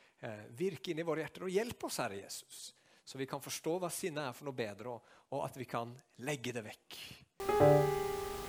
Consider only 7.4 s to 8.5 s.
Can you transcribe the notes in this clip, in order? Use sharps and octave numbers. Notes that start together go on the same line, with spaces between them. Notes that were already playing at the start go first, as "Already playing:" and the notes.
Already playing: G4
G#4
D3 G4